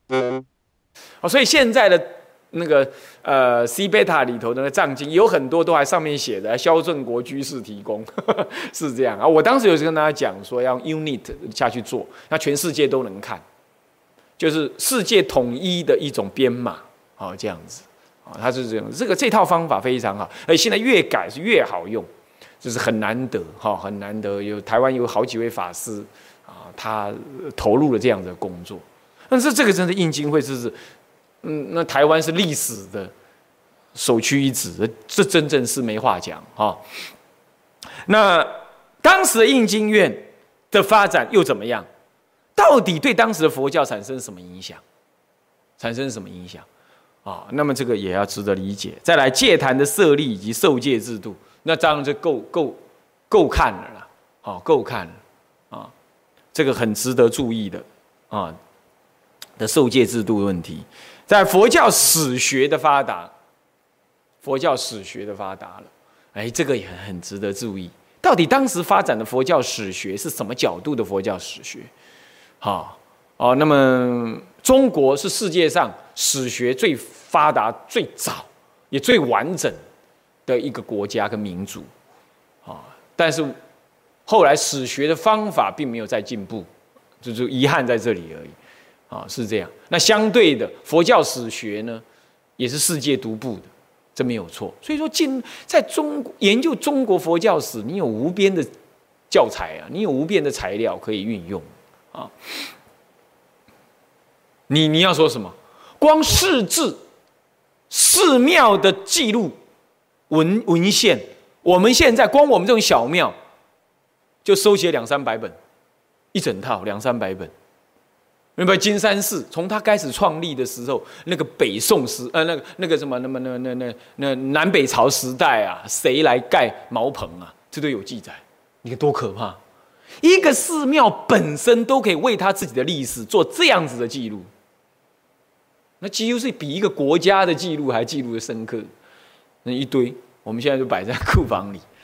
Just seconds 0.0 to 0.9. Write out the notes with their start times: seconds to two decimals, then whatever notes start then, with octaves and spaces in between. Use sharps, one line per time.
0.11 C3
0.21 B2
0.30 C3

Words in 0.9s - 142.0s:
啊。所以现在的那个 呃 C 贝塔里头的那藏经有很多都还上面写的肖正国居士提供，是这样啊。我当时有跟大家讲说要 Unit 下去做，那全世界都能看，就是世界统一的一种编码，好这样子。啊，他是这样，这个这套方法非常好，而现在越改是越好用，就是很难得哈，很难得有台湾有好几位法师啊，他投入了这样的工作。但是这个真的印经会是，嗯，那台湾是历史的首屈一指，这真正是没话讲哈。那当时的印经院的发展又怎么样？到底对当时的佛教产生什么影响？产生什么影响？啊，那么这个也要值得理解。再来戒坛的设立以及受戒制度，那这样就够够够看了啦，好够看了啊，这个很值得注意的啊的受戒制度问题。在佛教史学的发达，佛教史学的发达了，哎，这个也很值得注意。到底当时发展的佛教史学是什么角度的佛教史学？好哦，那么中国是世界上。史学最发达、最早也最完整的一个国家跟民族啊，但是后来史学的方法并没有再进步，就是遗憾在这里而已啊，是这样。那相对的，佛教史学呢，也是世界独步的，这没有错。所以说，进在中国研究中国佛教史，你有无边的教材啊，你有无边的材料可以运用啊。你你要说什么？光寺志、寺庙的记录文文献，我们现在光我们这种小庙，就收写两三百本，一整套两三百本。明白？金山寺从它开始创立的时候，那个北宋时，呃，那个那个什么，那么那那那那南北朝时代啊，谁来盖茅棚啊？这都有记载。你看多可怕！一个寺庙本身都可以为他自己的历史做这样子的记录。那几乎是比一个国家的记录还记录的深刻，那一堆，我们现在就摆在库房里，